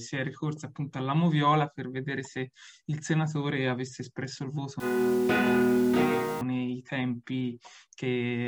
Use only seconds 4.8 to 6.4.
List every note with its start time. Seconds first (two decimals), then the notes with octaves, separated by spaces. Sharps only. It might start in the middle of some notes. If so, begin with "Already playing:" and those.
Already playing: B2 G#3 B3
5.29 B2 G#3 B3
5.93 D#3 A#3 D#4